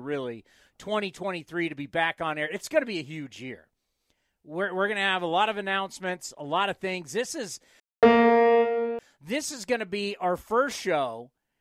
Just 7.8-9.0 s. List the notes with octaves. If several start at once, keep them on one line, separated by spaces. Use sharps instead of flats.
A#3